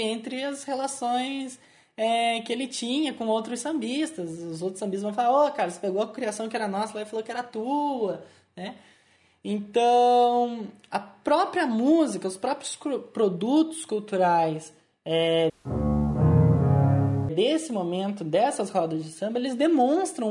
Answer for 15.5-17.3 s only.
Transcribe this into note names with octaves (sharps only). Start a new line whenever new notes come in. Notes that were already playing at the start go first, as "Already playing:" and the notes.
D2
B1 F2 A#2 D#3
G#2 C#3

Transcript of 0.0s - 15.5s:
entre as relações é, que ele tinha com outros sambistas. Os outros sambistas vão falar, ô oh, cara, você pegou a criação que era nossa lá e falou que era tua, né? Então, a própria música, os próprios produtos culturais é,